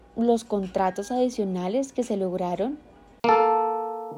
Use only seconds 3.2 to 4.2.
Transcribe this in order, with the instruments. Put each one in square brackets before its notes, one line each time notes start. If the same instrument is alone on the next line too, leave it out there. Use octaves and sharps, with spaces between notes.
[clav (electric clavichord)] A#3 A4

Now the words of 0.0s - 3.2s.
los contratos adicionales que se lograron